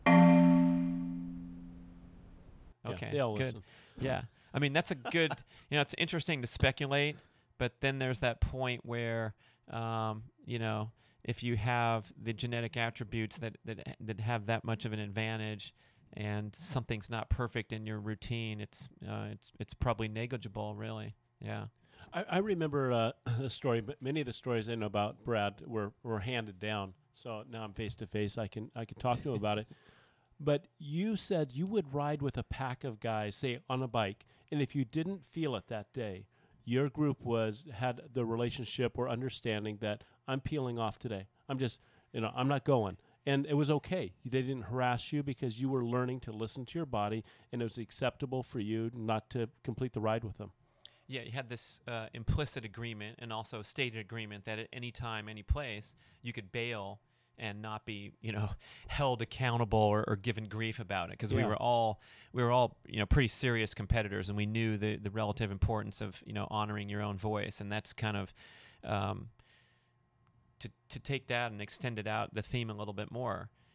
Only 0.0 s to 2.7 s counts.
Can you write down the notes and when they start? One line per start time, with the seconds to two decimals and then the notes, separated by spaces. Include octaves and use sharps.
0.06 F3 C4 F5